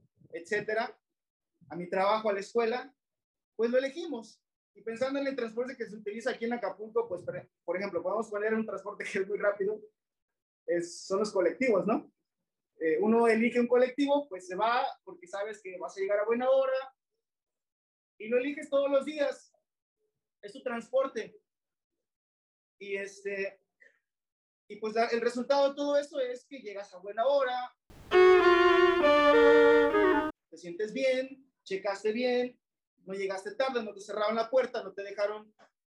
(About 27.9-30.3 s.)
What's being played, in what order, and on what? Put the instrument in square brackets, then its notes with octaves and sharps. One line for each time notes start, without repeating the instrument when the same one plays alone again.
[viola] F#4 [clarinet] G#4
[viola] F4 [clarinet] F#4
[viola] D4 [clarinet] D5
[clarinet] A#4
[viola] D#4 [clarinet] G#4
[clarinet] F#4
D4